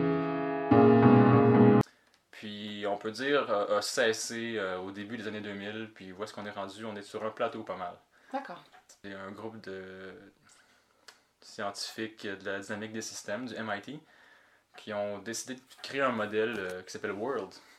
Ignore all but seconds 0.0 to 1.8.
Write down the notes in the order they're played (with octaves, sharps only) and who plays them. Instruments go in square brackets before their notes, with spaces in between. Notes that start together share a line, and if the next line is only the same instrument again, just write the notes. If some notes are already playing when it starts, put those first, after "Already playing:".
Already playing: [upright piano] C#3 E3
A#2 C#3
G#2 B2
A#2 C#3
G#2 B2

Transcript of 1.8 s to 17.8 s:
Puis, on peut dire, euh, a cessé euh, au début des années 2000. Puis, où est-ce qu'on est rendu? On est sur un plateau pas mal. D'accord. C'est un groupe de scientifiques de la dynamique des systèmes, du MIT, qui ont décidé de créer un modèle euh, qui s'appelle World.